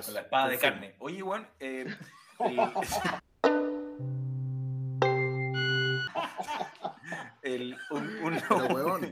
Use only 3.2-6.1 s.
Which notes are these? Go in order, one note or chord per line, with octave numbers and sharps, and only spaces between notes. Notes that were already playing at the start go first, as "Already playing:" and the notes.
D4 B4 D#5
C3
G4 C5 C7
F#6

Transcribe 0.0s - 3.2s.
Con la espada de carne. Oye, Juan, eh,